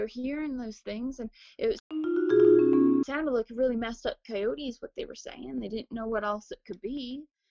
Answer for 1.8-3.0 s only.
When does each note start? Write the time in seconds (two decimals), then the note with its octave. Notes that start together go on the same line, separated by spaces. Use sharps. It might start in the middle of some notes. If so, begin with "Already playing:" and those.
1.91 D#4
2.04 F4
2.16 F#4
2.29 B2 F4 G#4
2.40 F4
2.45 D#4
2.51 B2
2.59 C#4
2.73 B3 C#4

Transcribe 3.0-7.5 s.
sounded like really messed up coyotes what they were saying they didn't know what else it could be